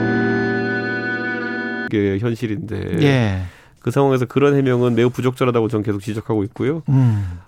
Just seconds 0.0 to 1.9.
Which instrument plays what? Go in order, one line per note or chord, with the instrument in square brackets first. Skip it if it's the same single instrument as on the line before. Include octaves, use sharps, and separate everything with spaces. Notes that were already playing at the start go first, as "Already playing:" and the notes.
Already playing: [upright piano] A#2 G3 C#4 E4 [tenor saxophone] B3
[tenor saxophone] B3